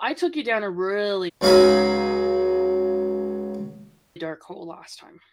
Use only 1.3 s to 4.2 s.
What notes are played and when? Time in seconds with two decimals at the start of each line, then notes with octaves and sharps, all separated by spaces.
1.41 C#2 F#3 D#4 F5 G#5 B5